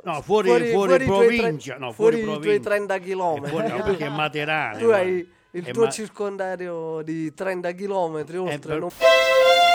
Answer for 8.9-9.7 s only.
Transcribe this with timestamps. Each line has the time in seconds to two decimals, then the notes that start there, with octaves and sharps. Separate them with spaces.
9.02 C5 E5
9.43 F5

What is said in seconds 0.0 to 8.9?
No, fuori- fuori i tuoi provincia, tre- no, fuori, fuori i tuoi provincia. 30 È km. fuori- no, perché è Materano. tu ma- hai il è tuo ma- circondario di 30 km eh, oltre per- non